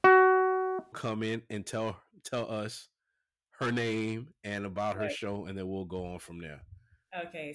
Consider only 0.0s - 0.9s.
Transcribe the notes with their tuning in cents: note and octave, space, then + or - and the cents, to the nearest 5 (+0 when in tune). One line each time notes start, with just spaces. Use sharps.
F#4 +20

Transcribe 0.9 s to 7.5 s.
come in and tell tell us her name and about her show, and then we'll go on from there. Okay,